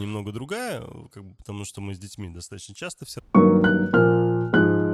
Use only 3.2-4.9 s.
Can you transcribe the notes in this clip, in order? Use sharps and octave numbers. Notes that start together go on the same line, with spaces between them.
G2 D#3 F#3 A#3 C#6
F#6
A#2 F3 A#3 F6
G#2 F3 G#3 F#6